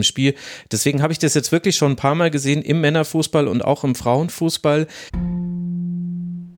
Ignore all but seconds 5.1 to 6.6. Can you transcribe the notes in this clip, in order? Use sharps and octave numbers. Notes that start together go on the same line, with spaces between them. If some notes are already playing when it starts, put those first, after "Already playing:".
F3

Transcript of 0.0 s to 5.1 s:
Spiel. Deswegen habe ich das jetzt wirklich schon ein paar Mal gesehen im Männerfußball und auch im Frauenfußball,